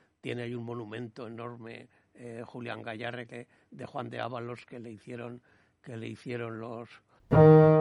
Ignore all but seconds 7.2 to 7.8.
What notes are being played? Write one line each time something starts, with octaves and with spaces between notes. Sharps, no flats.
D#3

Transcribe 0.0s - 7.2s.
tiene ahí un monumento enorme, eh, Julián Gallarre, que, de Juan de Ábalos, que le hicieron, que le hicieron los,